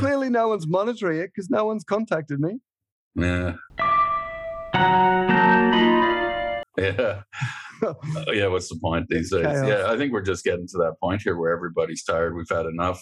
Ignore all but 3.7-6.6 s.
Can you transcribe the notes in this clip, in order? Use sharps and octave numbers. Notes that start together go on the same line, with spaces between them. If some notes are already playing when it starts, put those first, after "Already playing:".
E5 D6
F#3 F#5 A#5 F#6
F#3 A#3 A5 A#5 G6
D#4 F4 D#5 B5
D5 F5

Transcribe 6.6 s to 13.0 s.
Yeah. Yeah. What's the point these days? Chaos. Yeah. I think we're just getting to that point here where everybody's tired. We've had enough.